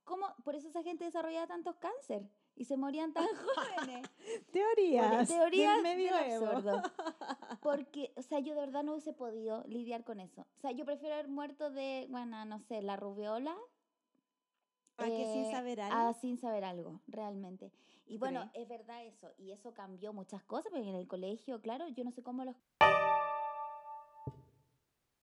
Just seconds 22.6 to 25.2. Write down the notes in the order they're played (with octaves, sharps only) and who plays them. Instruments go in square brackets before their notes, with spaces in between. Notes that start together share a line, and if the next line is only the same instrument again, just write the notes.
[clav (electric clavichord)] D5 D#5 [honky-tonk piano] A5 D6